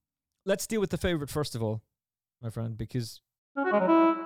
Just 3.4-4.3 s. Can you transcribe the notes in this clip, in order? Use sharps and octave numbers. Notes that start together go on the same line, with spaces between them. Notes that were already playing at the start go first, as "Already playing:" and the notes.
C#4
F#4
G#3
F#3
E4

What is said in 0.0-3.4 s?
let's deal with the favorite first of all, my friend, because